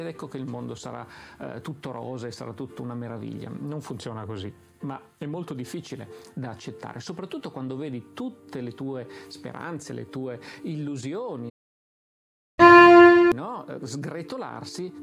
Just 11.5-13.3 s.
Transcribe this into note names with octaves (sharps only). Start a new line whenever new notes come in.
F4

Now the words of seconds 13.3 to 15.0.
no? sgretolarsi